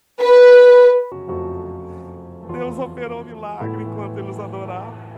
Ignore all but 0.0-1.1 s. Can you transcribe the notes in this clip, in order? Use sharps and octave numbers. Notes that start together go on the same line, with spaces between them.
B4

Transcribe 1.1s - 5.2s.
Deus operou milagre enquanto eles adoravam.